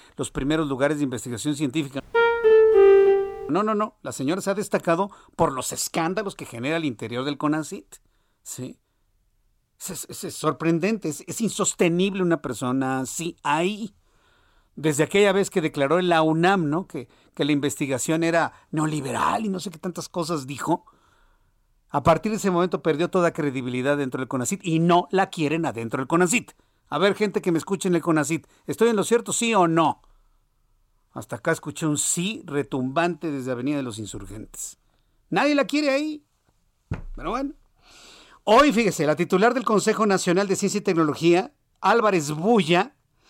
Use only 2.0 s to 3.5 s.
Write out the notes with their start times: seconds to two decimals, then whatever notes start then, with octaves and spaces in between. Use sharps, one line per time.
2.15 A#4
2.44 A4
2.73 G4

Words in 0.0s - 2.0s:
los primeros lugares de investigación científica.